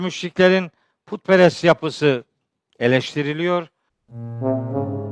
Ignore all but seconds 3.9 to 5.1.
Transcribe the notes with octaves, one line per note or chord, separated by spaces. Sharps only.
A#2
C3
G#2 C#3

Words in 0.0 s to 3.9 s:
müşriklerin putperest yapısı eleştiriliyor.